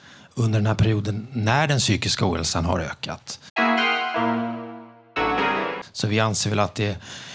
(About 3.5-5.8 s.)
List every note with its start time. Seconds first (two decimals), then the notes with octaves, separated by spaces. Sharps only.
3.56 A#3 E4 F#4 G#4 E5 G#5
3.77 F#5 G5 C6 D#6 F6 F#6
4.14 A#2 A#3 E4
5.16 A1 D3 F#3 F#4 E6
5.38 C#3 G3 C4 G#4 A#4
5.56 E3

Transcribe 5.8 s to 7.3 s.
Så vi anser väl att det